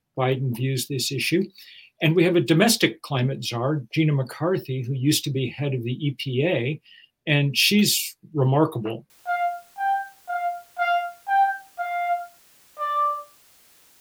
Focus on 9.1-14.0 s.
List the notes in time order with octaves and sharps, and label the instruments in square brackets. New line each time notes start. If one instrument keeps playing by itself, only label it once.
[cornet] F5
G5
F5
F5
G5
F5
D5